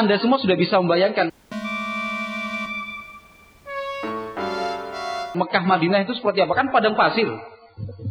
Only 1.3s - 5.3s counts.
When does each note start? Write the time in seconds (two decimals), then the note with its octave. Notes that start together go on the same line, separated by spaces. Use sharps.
1.52 G#3 A3
1.65 D6
3.67 C#5
4.03 A2 C#6
4.36 F#2 G3 A3 A4 F5
4.90 F#4 E5 F5